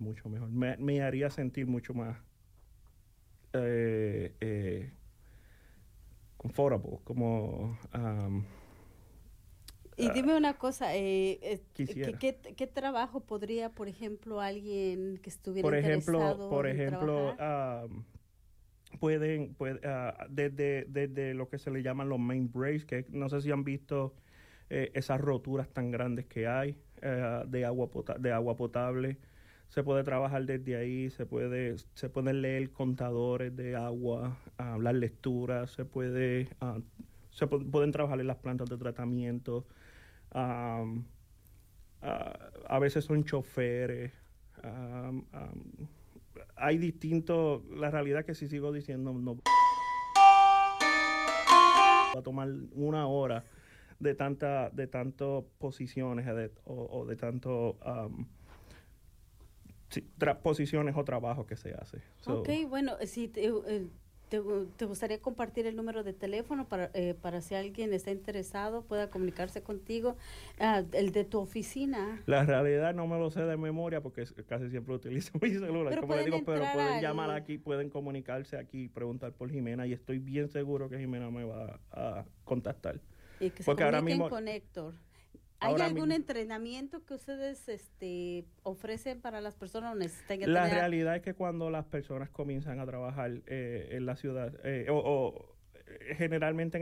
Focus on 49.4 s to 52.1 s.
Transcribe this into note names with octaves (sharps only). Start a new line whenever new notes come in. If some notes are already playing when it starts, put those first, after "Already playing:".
B5
G4
D#4 D5
E5
F4 C6 C#6
F4 G4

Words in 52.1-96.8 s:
va a tomar una hora de tanta de tantas posiciones o, de tanto um, posiciones o trabajos que se hace. ok, bueno, si eh, te, te, gustaría compartir el número de teléfono para, eh, para si alguien está interesado pueda comunicarse contigo, ah, el de tu oficina. La realidad no me lo sé de memoria porque casi siempre utilizo mi celular, pero como le digo, pero pueden llamar aquí, pueden comunicarse aquí, preguntar por Jimena y estoy bien seguro que Jimena me va a contactar. Y que se Porque ahora mismo, con Héctor. ¿Hay algún entrenamiento que ustedes este, ofrecen para las personas o necesitan La realidad es que cuando las personas comienzan a trabajar eh, en la ciudad, eh, o, eh, generalmente